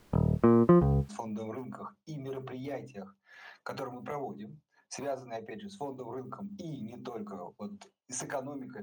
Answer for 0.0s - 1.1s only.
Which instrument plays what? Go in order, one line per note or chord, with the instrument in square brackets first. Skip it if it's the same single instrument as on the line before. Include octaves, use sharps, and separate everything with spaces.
[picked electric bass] D#1
A#2
F3
C#2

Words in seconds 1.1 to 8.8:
с фондовым рынком и мероприятиях, которые мы проводим, связанные, опять же, с фондовым рынком и не только вот, с экономикой